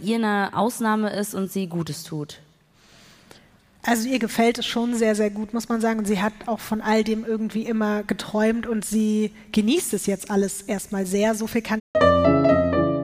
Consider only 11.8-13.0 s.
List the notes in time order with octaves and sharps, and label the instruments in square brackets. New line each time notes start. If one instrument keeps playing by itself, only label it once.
[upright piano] D#5
[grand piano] F2 [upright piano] D5
[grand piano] C#3 E3 [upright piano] E5
[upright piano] E5
[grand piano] F2 [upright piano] D#5
[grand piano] C#3 E3 [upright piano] D5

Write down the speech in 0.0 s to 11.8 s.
ihr eine Ausnahme ist und sie Gutes tut. Also ihr gefällt es schon sehr, sehr gut, muss man sagen. Sie hat auch von all dem irgendwie immer geträumt und sie genießt es jetzt alles erstmal sehr. So viel kann